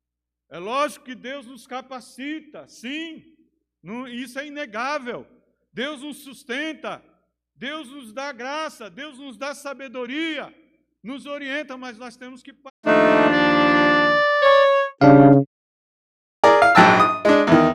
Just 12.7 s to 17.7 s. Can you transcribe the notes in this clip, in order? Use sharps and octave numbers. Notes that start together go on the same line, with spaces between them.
D#2 F3 A3 D4 D#4
D5
C#5
C#3 G3 D4 F5
G#4 A#4 D5
F5
A#1 G#2 F#3 G5 A5 E6
D#6
G#3 D4
E2 D#3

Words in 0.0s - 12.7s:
É lógico que Deus nos capacita, sim, isso é inegável. Deus nos sustenta, Deus nos dá graça, Deus nos dá sabedoria, nos orienta, mas nós temos que